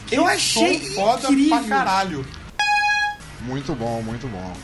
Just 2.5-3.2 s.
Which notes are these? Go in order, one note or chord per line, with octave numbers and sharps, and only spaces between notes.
G#5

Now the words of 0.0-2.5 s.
Que Eu achei som foda incrível. pra caralho.